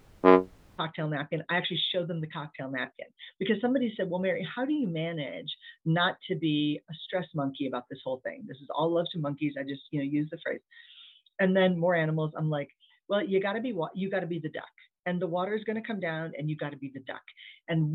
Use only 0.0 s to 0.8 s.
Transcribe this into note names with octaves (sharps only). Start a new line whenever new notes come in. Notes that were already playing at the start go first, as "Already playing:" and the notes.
F#2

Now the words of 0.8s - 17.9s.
cocktail napkin. I actually showed them the cocktail napkin because somebody said, Well, Mary, how do you manage not to be a stress monkey about this whole thing? This is all love to monkeys. I just, you know, use the phrase and then more animals. I'm like, well, you got to be you got to be the duck, and the water is going to come down, and you got to be the duck, and